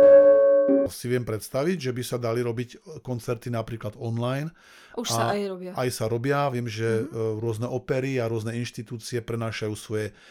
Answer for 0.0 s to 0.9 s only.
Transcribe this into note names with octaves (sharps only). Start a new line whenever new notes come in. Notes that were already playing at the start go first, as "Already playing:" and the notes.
Already playing: D4 A4 C#5
C#4 G4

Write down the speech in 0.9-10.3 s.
si viem predstaviť, že by sa dali robiť koncerty napríklad online. Už sa aj robia. Aj sa robia. Viem, že mm-hmm. rôzne opery a rôzne inštitúcie prenášajú svoje